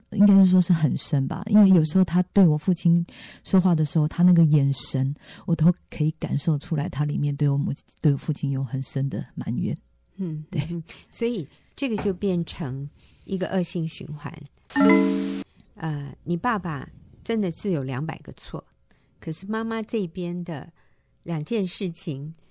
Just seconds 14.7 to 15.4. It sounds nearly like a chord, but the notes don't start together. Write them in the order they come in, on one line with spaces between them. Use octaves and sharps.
C#4 G3 A4 E4